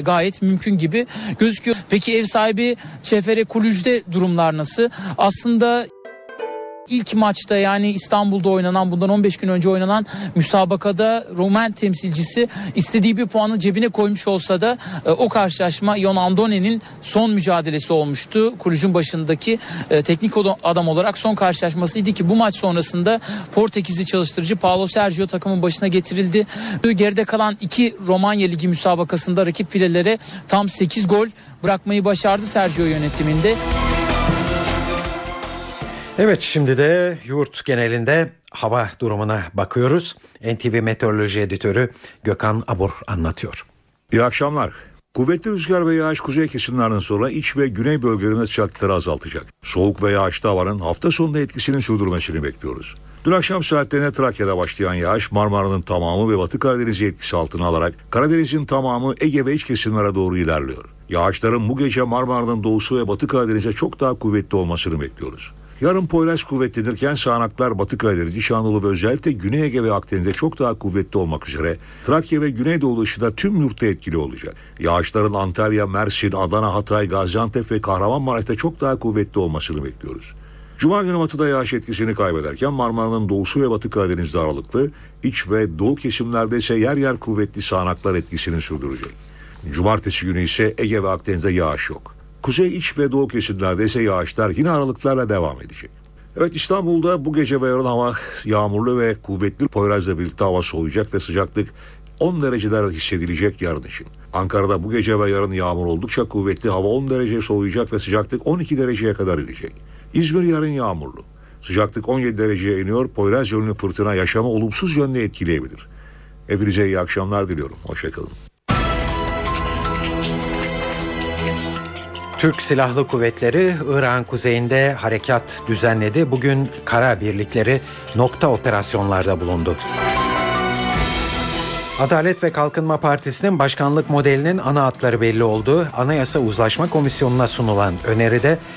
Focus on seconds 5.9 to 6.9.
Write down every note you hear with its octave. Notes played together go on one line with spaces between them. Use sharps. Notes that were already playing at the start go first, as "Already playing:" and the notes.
Already playing: G4 B4
C5 E5
C5
E4 A4 B4 D5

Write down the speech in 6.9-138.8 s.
ilk maçta yani İstanbul'da oynanan bundan 15 gün önce önce oynanan müsabakada Roman temsilcisi istediği bir puanı cebine koymuş olsa da e, o karşılaşma Ion Andone'nin son mücadelesi olmuştu. Kulücün başındaki e, teknik adam olarak son karşılaşmasıydı ki bu maç sonrasında Portekizli çalıştırıcı Paulo Sergio takımın başına getirildi. Geride kalan iki Romanya Ligi müsabakasında rakip filelere tam 8 gol bırakmayı başardı Sergio yönetiminde. Evet şimdi de yurt genelinde hava durumuna bakıyoruz. NTV Meteoroloji Editörü Gökhan Abur anlatıyor. İyi akşamlar. Kuvvetli rüzgar ve yağış kuzey kesimlerden sonra iç ve güney bölgelerinde sıcaklıkları azaltacak. Soğuk ve yağışlı havanın hafta sonunda etkisini sürdürmesini bekliyoruz. Dün akşam saatlerinde Trakya'da başlayan yağış Marmara'nın tamamı ve Batı Karadeniz'i etkisi altına alarak Karadeniz'in tamamı Ege ve iç kesimlere doğru ilerliyor. Yağışların bu gece Marmara'nın doğusu ve Batı Karadeniz'e çok daha kuvvetli olmasını bekliyoruz. Yarın Poyraz kuvvetlenirken sağanaklar Batı Karadeniz, İç ve özellikle Güney Ege ve Akdeniz'de çok daha kuvvetli olmak üzere Trakya ve Güneydoğu dışında tüm yurtta etkili olacak. Yağışların Antalya, Mersin, Adana, Hatay, Gaziantep ve Kahramanmaraş'ta çok daha kuvvetli olmasını bekliyoruz. Cuma günü batıda yağış etkisini kaybederken Marmara'nın doğusu ve batı Karadeniz'de aralıklı, iç ve doğu kesimlerde ise yer yer kuvvetli sağanaklar etkisini sürdürecek. Cumartesi günü ise Ege ve Akdeniz'de yağış yok. Kuzey iç ve doğu kesimlerde ise yağışlar yine aralıklarla devam edecek. Evet İstanbul'da bu gece ve yarın hava yağmurlu ve kuvvetli Poyraz'la birlikte hava soğuyacak ve sıcaklık 10 dereceler hissedilecek yarın için. Ankara'da bu gece ve yarın yağmur oldukça kuvvetli hava 10 derece soğuyacak ve sıcaklık 12 dereceye kadar inecek. İzmir yarın yağmurlu. Sıcaklık 17 dereceye iniyor. Poyraz yönlü fırtına yaşamı olumsuz yönde etkileyebilir. Hepinize iyi akşamlar diliyorum. Hoşçakalın. Türk Silahlı Kuvvetleri İran kuzeyinde harekat düzenledi. Bugün kara birlikleri nokta operasyonlarda bulundu. Adalet ve Kalkınma Partisi'nin başkanlık modelinin ana hatları belli oldu. Anayasa Uzlaşma Komisyonu'na sunulan öneride